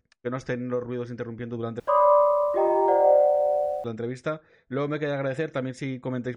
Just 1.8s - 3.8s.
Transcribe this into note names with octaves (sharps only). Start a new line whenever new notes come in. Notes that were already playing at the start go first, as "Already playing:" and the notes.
C#5 D5 B5 C6 D6 D#6
F4 G4 D#5 G5 A#5
C5 D5 F#5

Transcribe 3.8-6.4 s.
la entrevista. Luego me queda agradecer también si comentáis